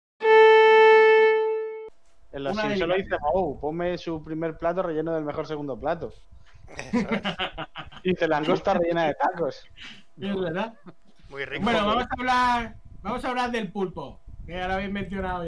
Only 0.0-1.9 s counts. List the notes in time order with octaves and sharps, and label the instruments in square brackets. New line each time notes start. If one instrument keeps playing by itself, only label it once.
[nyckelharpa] A4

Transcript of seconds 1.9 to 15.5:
En los Simpsons lo dice. Moe, ponme su primer plato relleno del mejor segundo plato. Eso es. Y dice langosta rellena de tacos. Es verdad. Muy rico. Bueno, vamos a hablar, vamos a hablar del pulpo, que ya lo habéis mencionado